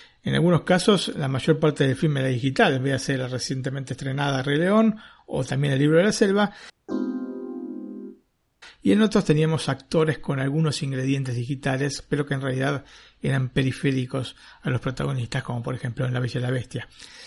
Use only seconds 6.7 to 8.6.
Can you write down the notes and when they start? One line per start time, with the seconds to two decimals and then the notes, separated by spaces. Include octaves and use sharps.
6.89 G#3 B3 C4 D#4 F4 G4